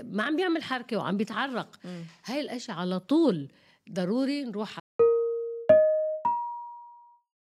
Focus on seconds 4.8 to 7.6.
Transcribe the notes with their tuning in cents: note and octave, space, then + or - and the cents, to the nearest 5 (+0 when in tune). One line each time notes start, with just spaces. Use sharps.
A#4 -5
D#5 +0
A#5 +40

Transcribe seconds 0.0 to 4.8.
ما عم بيعمل حركة وعم بيتعرق؟ هاي الاشياء على طول ضروري نروح